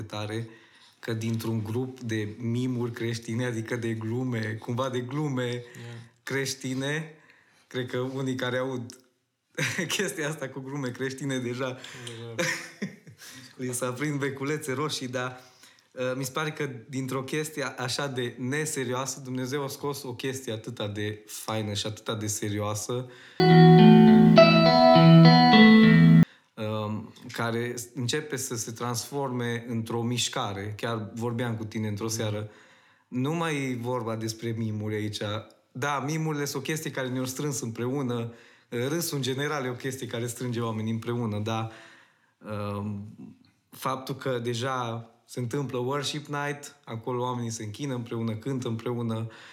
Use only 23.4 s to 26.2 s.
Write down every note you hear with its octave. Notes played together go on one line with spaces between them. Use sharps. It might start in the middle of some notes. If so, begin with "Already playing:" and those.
Already playing: E3 F#4
E2
A3
E2
E3 E5
B3
E3
B3
A3
E2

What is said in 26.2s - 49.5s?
um, care începe să se transforme într-o mișcare. Chiar vorbeam cu tine într-o seară. Nu mai e vorba despre mimuri aici. Da, mimurile sunt o chestie care ne-au strâns împreună. Râsul, în general, e o chestie care strânge oamenii împreună, dar um, faptul că deja se întâmplă worship night, acolo oamenii se închină împreună, cântă împreună,